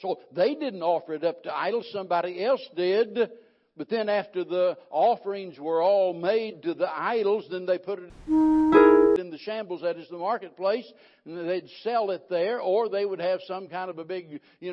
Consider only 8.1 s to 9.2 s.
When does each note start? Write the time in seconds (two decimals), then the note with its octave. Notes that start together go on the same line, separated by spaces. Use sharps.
8.28 D#4
8.72 E4 G#4 A#4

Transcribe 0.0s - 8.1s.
So they didn't offer it up to idols, somebody else did. But then after the offerings were all made to the idols, then they put it